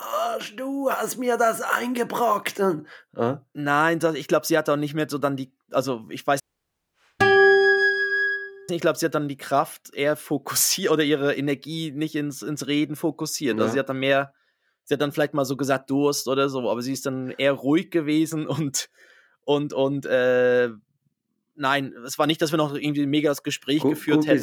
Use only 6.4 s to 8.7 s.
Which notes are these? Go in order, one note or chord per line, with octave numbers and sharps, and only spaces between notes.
G4 G#6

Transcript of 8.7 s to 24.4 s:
nicht, ich glaube, sie hat dann die Kraft eher fokussiert oder ihre Energie nicht ins, ins Reden fokussiert. Ja. Also sie hat dann mehr, sie hat dann vielleicht mal so gesagt Durst oder so, aber sie ist dann eher ruhig gewesen und und und äh, nein, es war nicht, dass wir noch irgendwie mega das Gespräch Gu- geführt Guck, hätten.